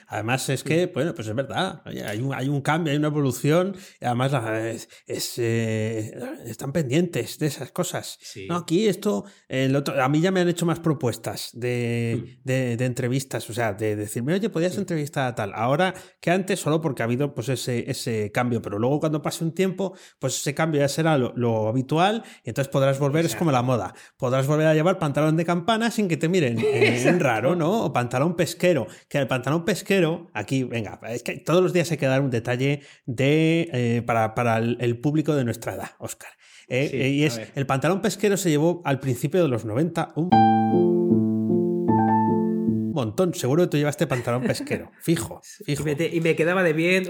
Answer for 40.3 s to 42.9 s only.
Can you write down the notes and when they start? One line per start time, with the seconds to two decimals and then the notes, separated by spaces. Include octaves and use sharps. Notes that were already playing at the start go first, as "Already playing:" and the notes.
40.32 A2 G5
40.71 F3 A3
41.10 A2
41.49 F3 A3
41.88 A2 A5
41.98 G5
42.08 A5
42.28 F3 A3
42.67 A2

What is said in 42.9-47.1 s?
montón. Seguro que tú llevaste pantalón pesquero, fijo. fijo. Y, me, quedaba de bien.